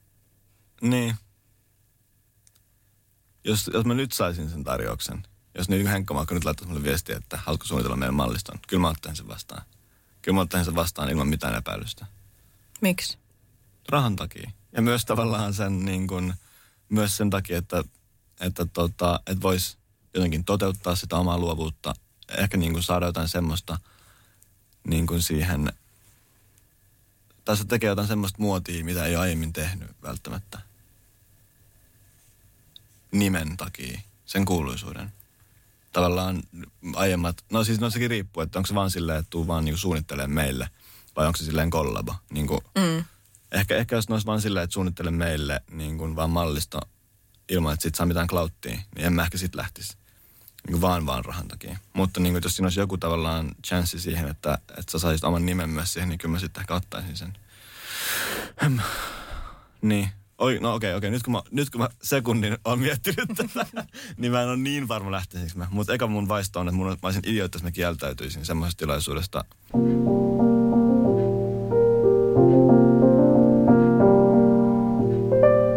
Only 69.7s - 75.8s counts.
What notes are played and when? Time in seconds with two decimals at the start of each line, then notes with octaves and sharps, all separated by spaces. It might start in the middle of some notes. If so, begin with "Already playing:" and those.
69.74 C3 F3 A#3
70.07 G3
70.39 A#3
70.72 A#3
70.89 C4
71.05 A#2 G3
71.71 A#4
72.03 G4
72.36 C3 F3 F4
72.53 C4
72.69 A#3
73.02 C4
73.18 D4
73.35 A#3
73.67 C3 F3 A#3
74.00 G3
74.33 A#3
74.99 A#2 G3
75.32 C5
75.43 D5